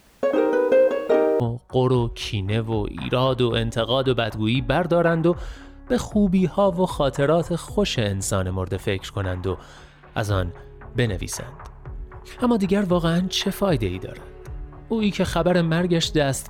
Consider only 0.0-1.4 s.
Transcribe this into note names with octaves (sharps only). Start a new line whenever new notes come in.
C#5
D#4 G4 A#4 C5
B4
C5
C#5
D#4 G4 A#4 D#5